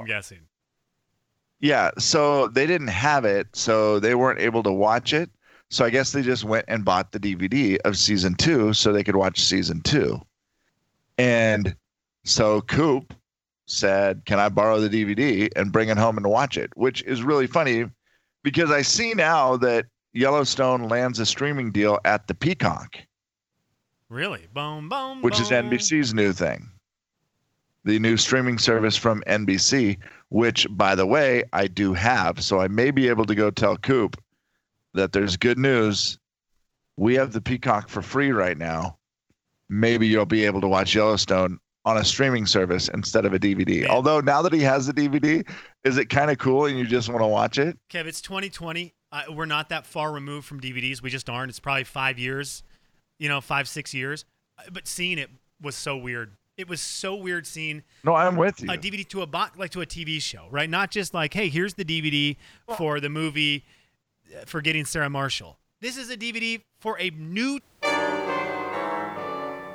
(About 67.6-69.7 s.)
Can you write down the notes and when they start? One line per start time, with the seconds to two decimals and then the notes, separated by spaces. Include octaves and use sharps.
67.81 G2 D#3 F#3 D5
68.26 G2 D#3 F#3 C5
68.70 G#2 E3 C#5
69.15 F#2 D3 F#3 D5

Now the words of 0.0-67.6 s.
I'm guessing. Yeah, so they didn't have it, so they weren't able to watch it. So I guess they just went and bought the DVD of season two so they could watch season two. And so Coop said, Can I borrow the DVD and bring it home and watch it? Which is really funny because I see now that Yellowstone lands a streaming deal at the Peacock, Really? Boom, boom, which is. NBC's new thing. The new streaming service from NBC, which, by the way, I do have. So I may be able to go tell Coop that there's good news. We have the Peacock for free right now. Maybe you'll be able to watch Yellowstone on a streaming service instead of a DVD. Man. Although now that he has the DVD, is it kind of cool and you just want to watch it? Kev, it's 2020. Uh, we're not that far removed from DVDs. We just aren't. It's probably five years, you know, five, six years. But seeing it was so weird. It was so weird seeing No, I'm with you. a DVD to a box, like to a TV show, right? Not just like, hey, here's the DVD for the movie uh, Forgetting Sarah Marshall. This is a DVD for a new